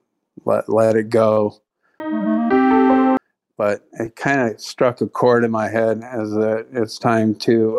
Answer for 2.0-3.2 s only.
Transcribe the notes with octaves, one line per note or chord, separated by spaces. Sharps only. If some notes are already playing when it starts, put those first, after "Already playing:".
Already playing: D#4
A3
G3
A3
A#3
C4 G4
A4
C5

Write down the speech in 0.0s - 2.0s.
let let it go.